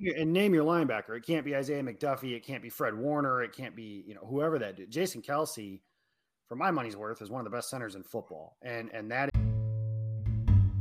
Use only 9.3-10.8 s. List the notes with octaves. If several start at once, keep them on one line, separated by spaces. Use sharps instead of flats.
A2
A2
G2